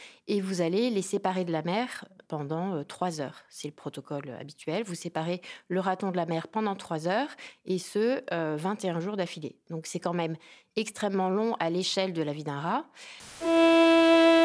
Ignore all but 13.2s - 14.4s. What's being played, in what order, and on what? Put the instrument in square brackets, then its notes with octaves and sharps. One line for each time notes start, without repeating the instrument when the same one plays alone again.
[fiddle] E4